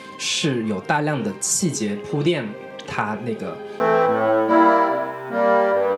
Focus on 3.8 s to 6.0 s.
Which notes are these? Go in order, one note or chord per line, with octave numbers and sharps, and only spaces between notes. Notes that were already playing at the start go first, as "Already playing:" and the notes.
Already playing: E3 A3 C4
A2
G3 A#3 E4
C3
G3 A#3
G2